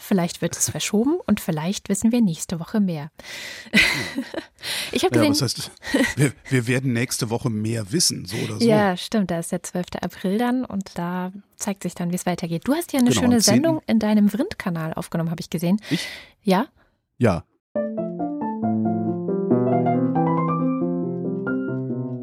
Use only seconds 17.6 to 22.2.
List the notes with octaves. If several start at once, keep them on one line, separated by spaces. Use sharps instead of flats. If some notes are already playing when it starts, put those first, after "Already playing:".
A3 D5
F3 E5
D4 F5
A3 A5
A2 F5
F3 F5
F3
G3
B2
E5
E3 F5
F5
C4
E3 G5
B5
E3 C6
D6
C4
F3
C3
G3
C4 F6
C3
B2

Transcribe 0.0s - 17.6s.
vielleicht wird es verschoben und vielleicht wissen wir nächste Woche mehr. ich habe ja, was heißt, wir, wir, werden nächste Woche mehr wissen, so oder so. Ja, stimmt, da ist der 12. April dann und da zeigt sich dann, wie es weitergeht. Du hast ja eine genau, schöne Sendung in deinem Vrind-Kanal aufgenommen, habe ich gesehen. Ich? Ja? Ja,